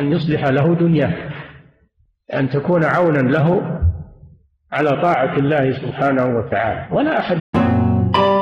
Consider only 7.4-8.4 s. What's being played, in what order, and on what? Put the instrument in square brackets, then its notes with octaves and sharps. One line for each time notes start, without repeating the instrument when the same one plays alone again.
[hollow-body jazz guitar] F#2 A#2 F#3 C4
G3 D5 B5